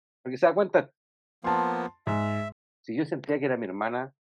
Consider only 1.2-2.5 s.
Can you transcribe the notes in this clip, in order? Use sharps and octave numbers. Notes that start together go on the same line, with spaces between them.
F3 A#3 B3 A5 C6
G#2 E5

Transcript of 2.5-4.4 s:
si yo sentía que era mi hermana